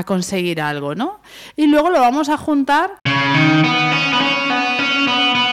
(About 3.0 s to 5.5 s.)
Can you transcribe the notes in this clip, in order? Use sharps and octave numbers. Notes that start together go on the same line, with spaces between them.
C#3
D#3
B3
C#4
B3
C#4
B3
C#4
B3
B3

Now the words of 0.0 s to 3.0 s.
conseguir algo, ¿no? Y luego lo vamos a juntar